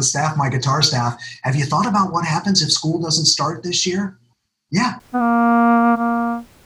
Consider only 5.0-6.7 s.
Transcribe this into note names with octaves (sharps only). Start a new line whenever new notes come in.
B3
A#3
A#3